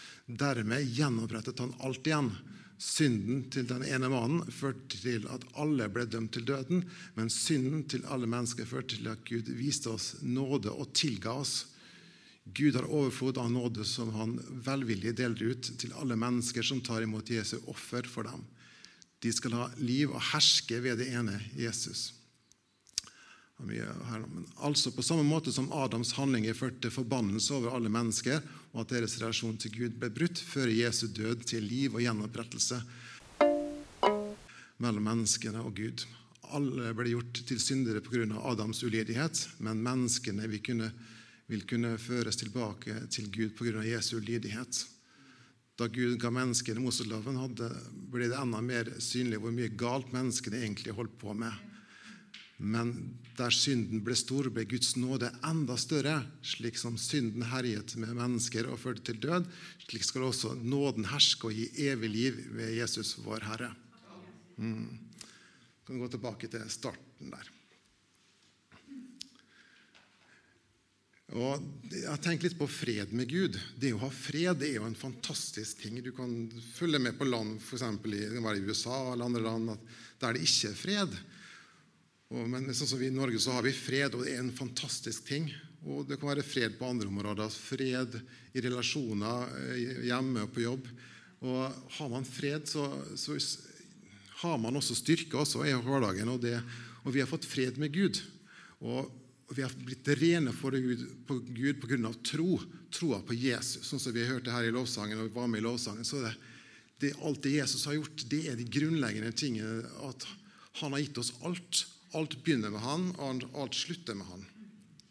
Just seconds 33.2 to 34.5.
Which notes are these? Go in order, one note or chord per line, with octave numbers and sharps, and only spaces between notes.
D4 F4
G#3 C#5 B5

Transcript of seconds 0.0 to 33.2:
Dermed gjenopprettet han alt igjen. Synden til den ene mannen førte til at alle ble dømt til døden, men synden til alle mennesker førte til at Gud viste oss nåde og tilga oss. Gud har overflod av nåde som han velvillig deler ut til alle mennesker som tar imot Jesu offer for dem. De skal ha liv og herske ved det ene Jesus. Altså På samme måte som Adams handlinger førte forbannelse over alle mennesker, og at deres relasjon til Gud ble brutt, fører Jesu død til liv og gjenopprettelse